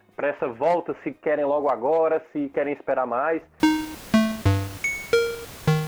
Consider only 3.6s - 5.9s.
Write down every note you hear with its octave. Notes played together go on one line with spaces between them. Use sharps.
D#4
A3
G2
C#7
A#4
D#3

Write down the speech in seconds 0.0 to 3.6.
para essa volta, se querem logo agora, se querem esperar mais?